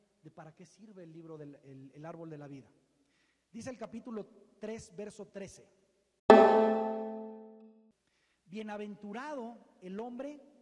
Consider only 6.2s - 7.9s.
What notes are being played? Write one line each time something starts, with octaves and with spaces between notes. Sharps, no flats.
A3 C4